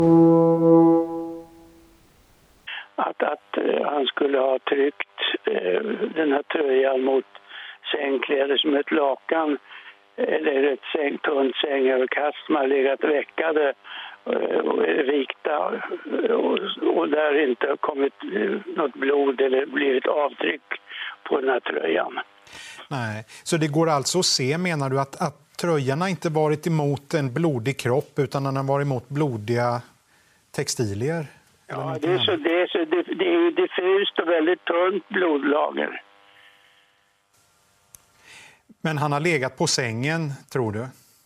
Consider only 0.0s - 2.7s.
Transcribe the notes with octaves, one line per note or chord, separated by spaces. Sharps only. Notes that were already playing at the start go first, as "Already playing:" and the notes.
Already playing: E3
E3